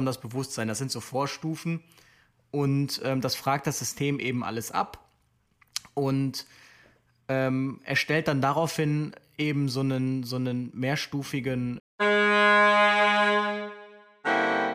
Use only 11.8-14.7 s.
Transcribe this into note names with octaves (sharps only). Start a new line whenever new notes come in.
G#3
D3 G3 A#3 C4 C#4 E4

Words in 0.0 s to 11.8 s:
das Bewusstsein. Das sind so Vorstufen. Und ähm, das fragt das System eben alles ab und ähm, erstellt dann daraufhin eben so einen, so einen mehrstufigen,